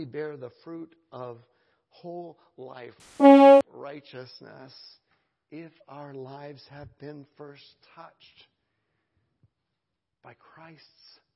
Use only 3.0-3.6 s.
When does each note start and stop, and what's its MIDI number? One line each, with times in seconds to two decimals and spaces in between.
3.21 3.57 61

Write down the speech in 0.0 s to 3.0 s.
bear the fruit of whole life